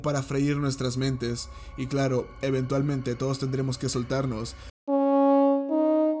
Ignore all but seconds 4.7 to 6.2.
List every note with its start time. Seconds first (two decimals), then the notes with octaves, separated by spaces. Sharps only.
4.89 C#4
5.70 D#4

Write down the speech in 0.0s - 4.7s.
para freír nuestras mentes. Y claro, eventualmente todos tendremos que soltarnos,